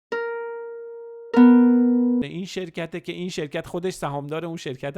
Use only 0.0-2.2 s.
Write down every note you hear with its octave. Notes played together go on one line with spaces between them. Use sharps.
A#4
B3 A#4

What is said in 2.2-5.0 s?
این شرکته که این شرکت خودش سهامدار اون شرکت